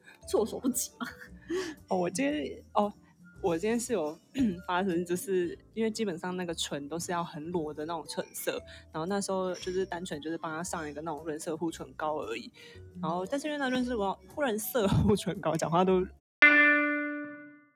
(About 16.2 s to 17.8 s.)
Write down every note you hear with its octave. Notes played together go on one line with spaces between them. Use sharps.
D4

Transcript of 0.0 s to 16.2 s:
措手不及吗？哦，我今天哦，我今天是有发生，就是因为基本上那个唇都是要很裸的那种唇色，然后那时候就是单纯就是帮他上一个那种润色护唇膏而已，然后但是因为那润色膏润色护唇膏讲话都